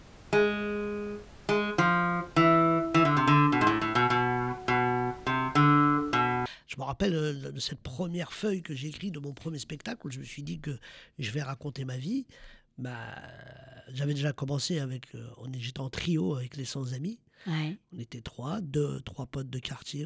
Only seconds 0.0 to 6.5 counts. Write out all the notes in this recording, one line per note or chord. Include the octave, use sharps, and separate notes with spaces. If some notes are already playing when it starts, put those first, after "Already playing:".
G#3
G#3
F3
E3
E3
D3
C3
D3
B2
G#2
A2
A2
B2
B2
B2
C3
D3
B2